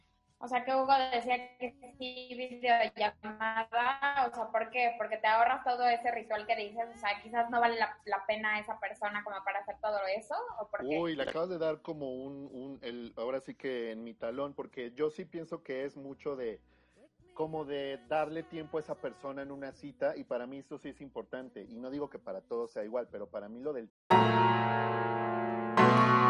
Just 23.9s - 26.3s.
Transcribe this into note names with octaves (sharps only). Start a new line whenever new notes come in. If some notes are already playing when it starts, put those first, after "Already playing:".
A#2 F#3 A3 A#5
B2 F#3 A3 C6
C#6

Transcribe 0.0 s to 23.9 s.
o sea, que Hugo decía que sí, videollamada, o sea, ¿por qué? Porque te ahorras todo ese ritual que dices, o sea, quizás no vale la, pena esa persona como para hacer todo eso, ¿o por? Uy, le acabas de dar como un, un el, ahora sí que en mi talón, porque yo sí pienso que es mucho de, como de darle tiempo a esa persona en una cita y para mí eso sí es importante y no digo que para todos sea igual, pero para mí lo del